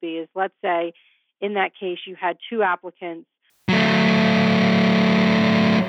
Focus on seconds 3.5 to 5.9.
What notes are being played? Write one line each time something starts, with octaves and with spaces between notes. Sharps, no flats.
F#3 A3